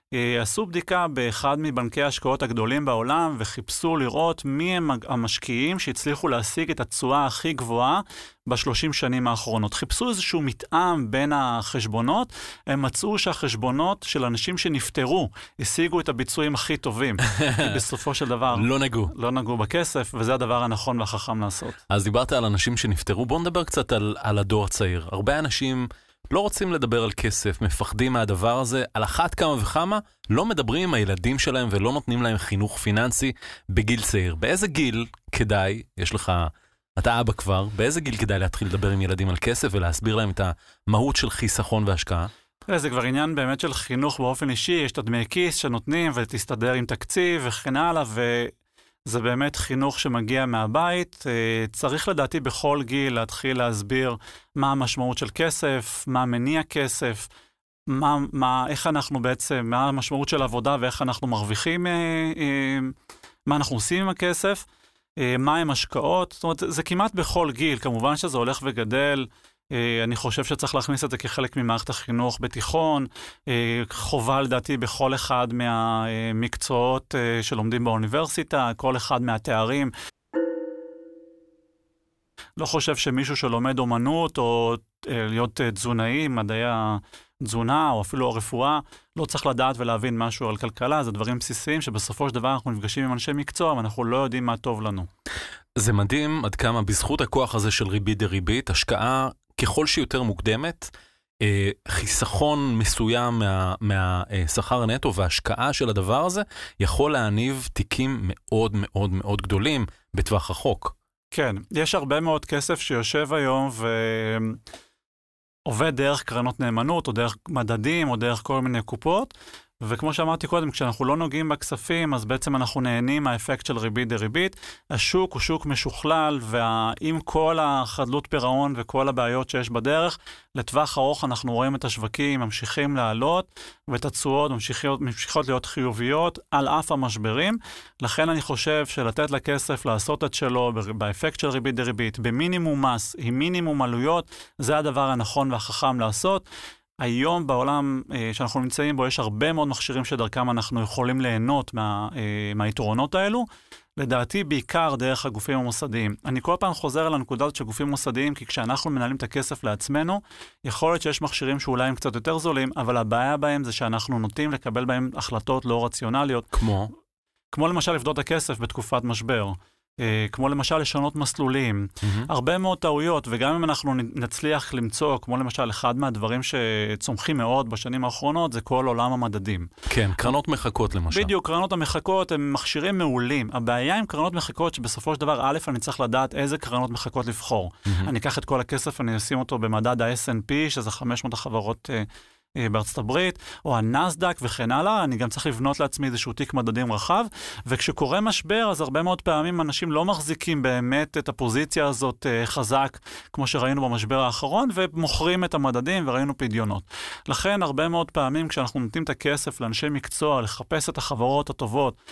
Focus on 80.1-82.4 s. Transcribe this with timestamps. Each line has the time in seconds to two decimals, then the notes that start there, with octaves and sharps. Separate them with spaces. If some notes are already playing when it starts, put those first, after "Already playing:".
80.34 D#4 E4 B4 C5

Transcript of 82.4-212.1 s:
לא חושב שמישהו שלומד אומנות או להיות תזונאי, מדעי התזונה או אפילו הרפואה, לא צריך לדעת ולהבין משהו על כלכלה, זה דברים בסיסיים שבסופו של דבר אנחנו נפגשים עם אנשי מקצוע ואנחנו לא יודעים מה טוב לנו. זה מדהים עד כמה בזכות הכוח הזה של ריבית דריבית, השקעה ככל שיותר מוקדמת, חיסכון מסוים מהשכר מה, אה, נטו והשקעה של הדבר הזה יכול להניב תיקים מאוד מאוד מאוד גדולים בטווח רחוק. כן, יש הרבה מאוד כסף שיושב היום ועובד דרך קרנות נאמנות, או דרך מדדים, או דרך כל מיני קופות, וכמו שאמרתי קודם, כשאנחנו לא נוגעים בכספים, אז בעצם אנחנו נהנים מהאפקט של ריבית דריבית. השוק הוא שוק משוכלל, ועם כל החדלות פירעון וכל הבעיות שיש בדרך, לטווח ארוך אנחנו רואים את השווקים ממשיכים לעלות, ואת התשואות ממשיכות, ממשיכות להיות חיוביות על אף המשברים. לכן אני חושב שלתת לכסף לעשות את שלו באפקט של ריבית דריבית, במינימום מס, עם מינימום עלויות, זה הדבר הנכון והחכם לעשות. היום בעולם אה, שאנחנו נמצאים בו יש הרבה מאוד מכשירים שדרכם אנחנו יכולים ליהנות מה, אה, מהיתרונות האלו. לדעתי בעיקר דרך הגופים המוסדיים. אני כל פעם חוזר על הנקודה הזאת של גופים מוסדיים, כי כשאנחנו מנהלים את הכסף לעצמנו, יכול להיות שיש מכשירים שאולי הם קצת יותר זולים, אבל הבעיה בהם זה שאנחנו נוטים לקבל בהם החלטות לא רציונליות, כמו? כמו למשל לפדות הכסף בתקופת משבר. אה, כמו למשל לשנות מסלולים, Mm-hmm. הרבה מאוד טעויות, וגם אם אנחנו נצליח למצוא, כמו למשל אחד מהדברים שצומחים מאוד בשנים האחרונות, זה כל עולם המדדים. כן, קרנות מחכות למשל. בדיוק, קרנות המחקות הם מכשירים מעולים. הבעיה עם קרנות מחקות שבסופו של דבר, א', אני צריך לדעת איזה קרנות מחכות לבחור. מהמם. אני אקח את כל הכסף, אני אשים אותו במדד ה-S&P, שזה 500 החברות אה, בארצות הברית, או הנסדק וכן הלאה, אני גם צריך לבנות לעצמי איזשהו תיק מדדים רחב, וכשקורה משבר, אז הרבה מאוד פעמים אנשים לא מחזיקים באמת את הפוזיציה הזאת אה, חזק, כמו שראינו במשבר האחרון, ומוכרים את המדדים וראינו פדיונות. לכן הרבה מאוד פעמים כשאנחנו נותנים את הכסף לאנשי מקצוע לחפש את החברות הטובות